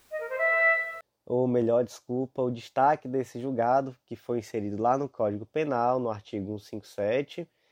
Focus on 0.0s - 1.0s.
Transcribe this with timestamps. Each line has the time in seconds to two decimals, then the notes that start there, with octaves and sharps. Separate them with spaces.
0.11 D#5
0.20 A#4
0.29 C5
0.38 E5